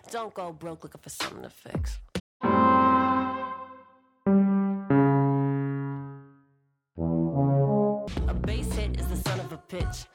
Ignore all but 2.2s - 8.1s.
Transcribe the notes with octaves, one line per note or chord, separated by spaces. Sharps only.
F#2 A2 G3 C4 C5
G3
C#3
E2
C#3
G#3